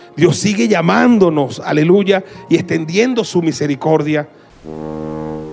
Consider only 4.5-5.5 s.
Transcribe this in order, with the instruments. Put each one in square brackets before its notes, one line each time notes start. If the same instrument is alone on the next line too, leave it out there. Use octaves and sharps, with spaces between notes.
[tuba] D#2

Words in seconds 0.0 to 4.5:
Dios sigue llamándonos, aleluya, y extendiendo su misericordia.